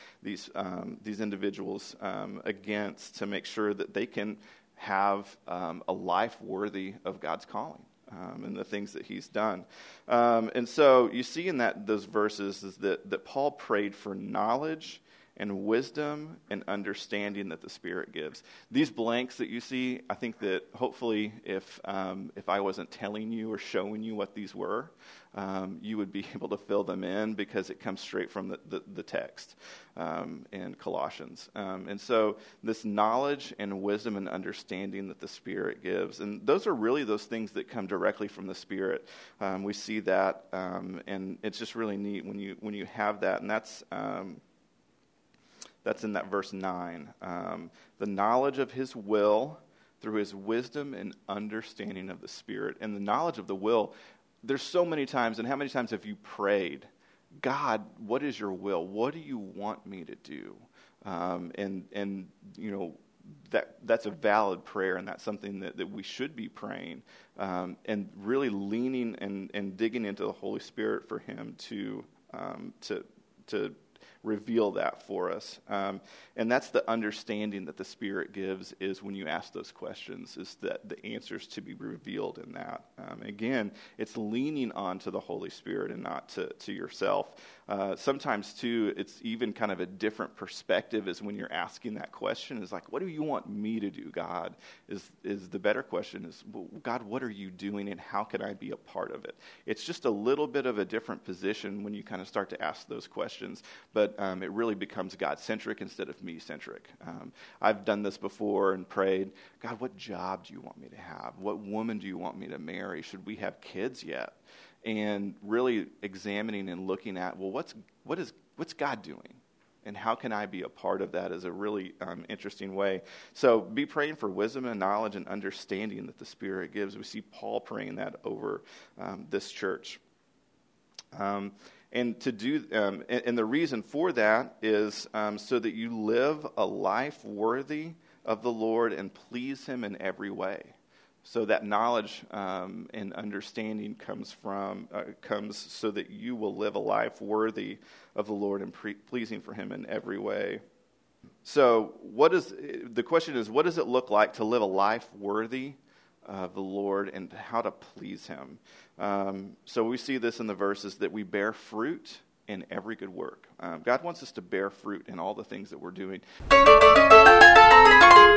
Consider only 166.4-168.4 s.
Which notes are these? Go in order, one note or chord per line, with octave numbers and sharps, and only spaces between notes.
C#4 C#5
A3 D5
A3 D5
C#4 D#5
A4 E5
F4 G5
F4 G#5
A4 A5
C4 A#5
G#4
B5
F4 C#6
C6
G#4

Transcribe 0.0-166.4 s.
these, um, these individuals um, against to make sure that they can have um, a life worthy of God's calling. um, and the things that he's done. Um, and so you see in that those verses is that, that Paul prayed for knowledge and wisdom and understanding that the Spirit gives. These blanks that you see, I think that hopefully, if um, if I wasn't telling you or showing you what these were, um, you would be able to fill them in because it comes straight from the the, the text um, in Colossians. Um, and so, this knowledge and wisdom and understanding that the Spirit gives, and those are really those things that come directly from the Spirit. Um, we see that, um, and it's just really neat when you when you have that, and that's. That's in that verse 9. Um, the knowledge of his will through his wisdom and understanding of the Spirit. And the knowledge of the will, there's so many times, and how many times have you prayed, God, what is your will? What do you want me to do? Um, and, and, you know, that that's a valid prayer, and that's something that, that we should be praying, um, and really leaning and, and digging into the Holy Spirit for Him to um, to to reveal that for us. Um, and that's the understanding that the Spirit gives is when you ask those questions, is that the answers to be revealed in that. Um, again, it's leaning on to the Holy Spirit and not to, to yourself. Uh, sometimes, too, it's even kind of a different perspective is when you're asking that question is like, what do you want me to do, God? Is, is the better question is, God, what are you doing and how can I be a part of it? It's just a little bit of a different position when you kind of start to ask those questions. But um, it really becomes God centric instead of me centric. Um, I've done this before and prayed, God, what job do you want me to have? What woman do you want me to marry? Should we have kids yet? And really examining and looking at, well, what's, what is, what's God doing? and how can I be a part of that is a really um, interesting way. So be praying for wisdom and knowledge and understanding that the Spirit gives. We see Paul praying that over um, this church. Um, and to do, um, and, and, the reason for that is um, so that you live a life worthy of the Lord and please Him in every way. So that knowledge um, and understanding comes from uh, comes so that you will live a life worthy of the Lord and pre- pleasing for Him in every way. So, what is the question? Is what does it look like to live a life worthy of the Lord and how to please Him. Um, so we see this in the verses that we bear fruit in every good work. Um, God wants us to bear fruit in all the things that we're doing.